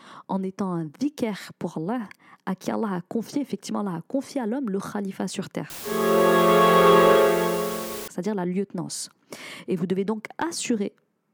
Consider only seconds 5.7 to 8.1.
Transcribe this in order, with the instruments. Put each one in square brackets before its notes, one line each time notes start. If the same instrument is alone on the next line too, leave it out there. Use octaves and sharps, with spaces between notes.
[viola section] F3 A3 G4 G#4 C#5